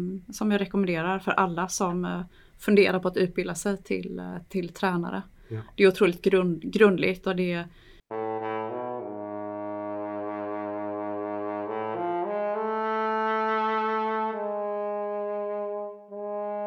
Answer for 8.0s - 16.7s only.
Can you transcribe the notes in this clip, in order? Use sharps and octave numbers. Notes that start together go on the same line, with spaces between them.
A2
A2
B2
G#2
A2
F3
G#3
A3
G#3
G#3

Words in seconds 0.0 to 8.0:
som jag rekommenderar för alla som funderar på att utbilda sig till, till tränare. Ja. Det är otroligt grund, grundligt och det,